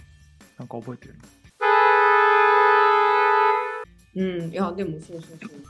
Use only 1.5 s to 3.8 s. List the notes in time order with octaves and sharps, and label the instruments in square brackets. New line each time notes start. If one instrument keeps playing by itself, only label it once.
[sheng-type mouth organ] G#4 A4 B4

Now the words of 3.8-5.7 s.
うん、いや、でもそうそうそう。